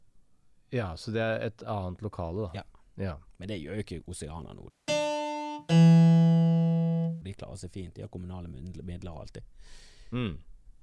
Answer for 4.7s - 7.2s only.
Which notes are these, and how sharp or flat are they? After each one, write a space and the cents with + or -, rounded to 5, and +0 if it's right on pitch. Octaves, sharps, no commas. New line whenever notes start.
D4 +25
E3 +10